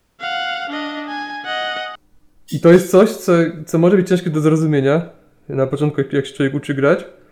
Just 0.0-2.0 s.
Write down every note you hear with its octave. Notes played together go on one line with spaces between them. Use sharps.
F5 F#5
D4 D#5
G#5
D#5 F#5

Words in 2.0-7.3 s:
I to jest coś, co, co może być ciężkie do zrozumienia na początku, jak, jak się człowiek uczy grać,